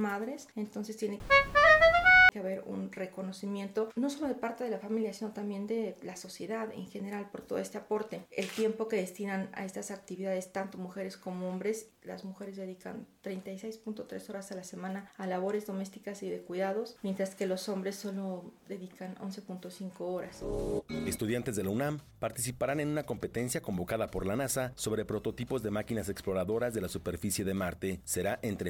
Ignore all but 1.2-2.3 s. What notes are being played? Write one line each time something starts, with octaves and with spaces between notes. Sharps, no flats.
C#5
D5
E5
D#5
E5
F5
F#5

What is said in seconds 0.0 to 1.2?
madres, entonces tiene